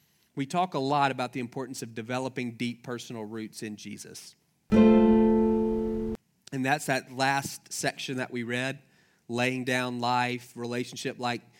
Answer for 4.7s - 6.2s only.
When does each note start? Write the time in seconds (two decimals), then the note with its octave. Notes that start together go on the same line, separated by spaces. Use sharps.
4.72 A3 F4 C5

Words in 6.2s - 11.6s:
And that's that last section that we read laying down life, relationship like